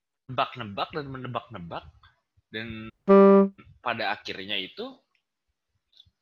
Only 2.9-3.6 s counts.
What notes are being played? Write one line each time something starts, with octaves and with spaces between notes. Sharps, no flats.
G3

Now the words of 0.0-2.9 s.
nebak-nebak dan menebak-nebak dan